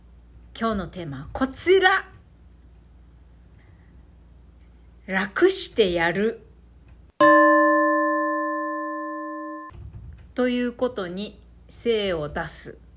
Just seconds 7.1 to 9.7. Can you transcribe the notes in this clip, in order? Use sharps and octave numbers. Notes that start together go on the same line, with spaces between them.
D#4 D5 C6 A6